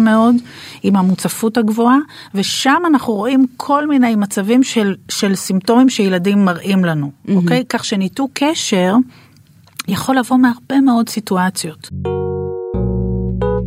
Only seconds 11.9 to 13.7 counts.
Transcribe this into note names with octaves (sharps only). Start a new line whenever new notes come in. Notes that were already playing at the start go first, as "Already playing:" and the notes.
Already playing: F2 C#3 F#3
F#4 A#4
B1 A#2 F#3
G#4 B4